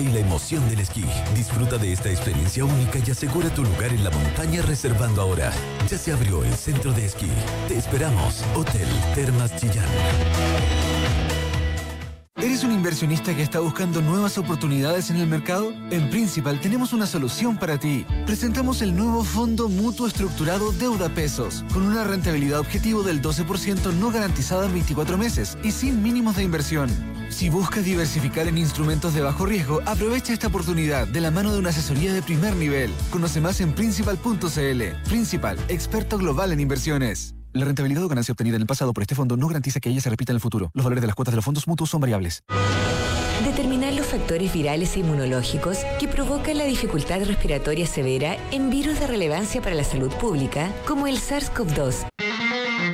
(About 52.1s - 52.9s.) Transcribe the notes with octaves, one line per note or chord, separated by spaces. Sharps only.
G#3
A3
A#3
B3
A#3
F3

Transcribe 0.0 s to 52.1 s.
y la emoción del esquí. Disfruta de esta experiencia única y asegura tu lugar en la montaña reservando ahora. Ya se abrió el centro de esquí. Te esperamos, Hotel Termas Chillán. ¿Eres un inversionista que está buscando nuevas oportunidades en el mercado? En Principal tenemos una solución para ti. Presentamos el nuevo Fondo Mutuo Estructurado Deuda Pesos, con una rentabilidad objetivo del 12% no garantizada en 24 meses y sin mínimos de inversión. Si buscas diversificar en instrumentos de bajo riesgo, aprovecha esta oportunidad de la mano de una asesoría de primer nivel. Conoce más en principal.cl. Principal, experto global en inversiones. La rentabilidad o ganancia obtenida en el pasado por este fondo no garantiza que ella se repita en el futuro. Los valores de las cuotas de los fondos mutuos son variables. Determinar los factores virales e inmunológicos que provocan la dificultad respiratoria severa en virus de relevancia para la salud pública, como el SARS-CoV-2